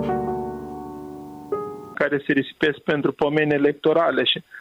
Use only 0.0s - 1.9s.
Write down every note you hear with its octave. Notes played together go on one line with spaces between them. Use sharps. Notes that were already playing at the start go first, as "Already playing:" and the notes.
Already playing: D2 D3 G3 A#3
F#4
F#4
G#4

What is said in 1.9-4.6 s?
care se risipesc pentru pomeni electorale și